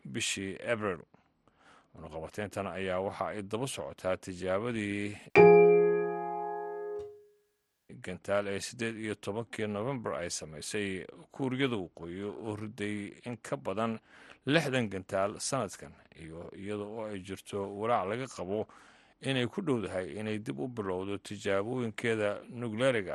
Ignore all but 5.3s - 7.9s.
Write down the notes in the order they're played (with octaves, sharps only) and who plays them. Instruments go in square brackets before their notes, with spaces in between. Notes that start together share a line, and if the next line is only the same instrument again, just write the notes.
[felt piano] F3 G#4 D7